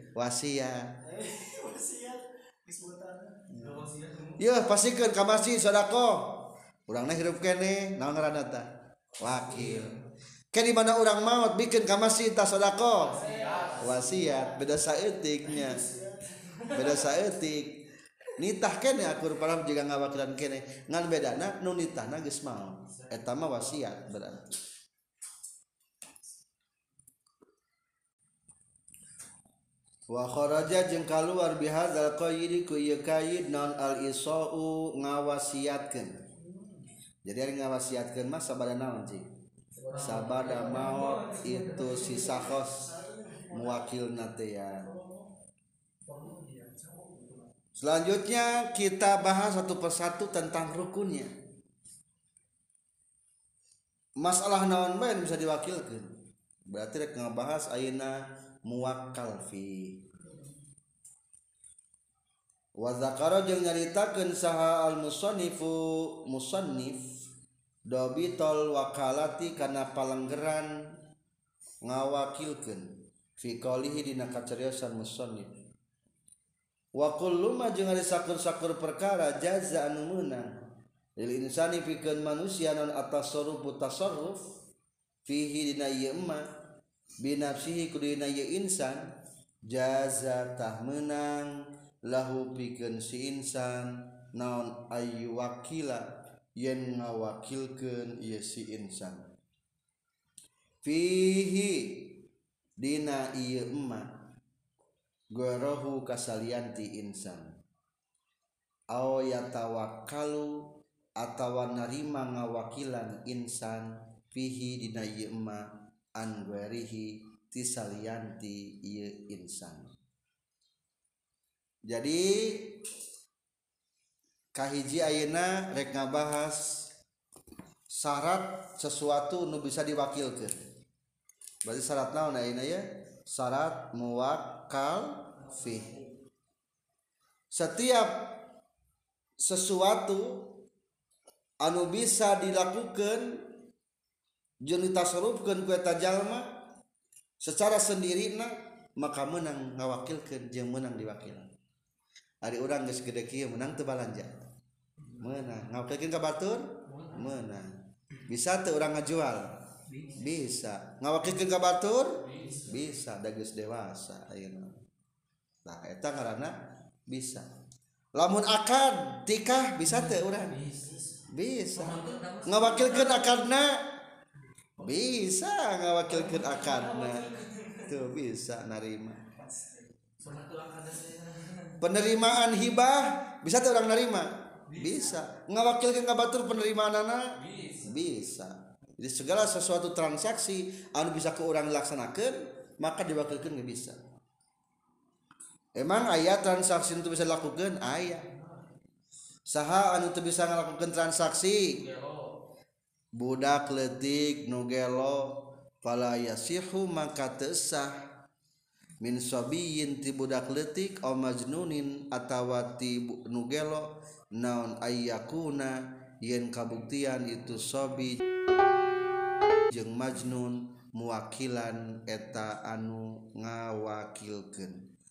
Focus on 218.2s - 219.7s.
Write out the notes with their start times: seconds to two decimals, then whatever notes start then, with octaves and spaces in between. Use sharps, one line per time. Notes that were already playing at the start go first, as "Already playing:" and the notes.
Already playing: F#4
218.48 F#4
218.59 G4
219.41 G#4
219.50 A4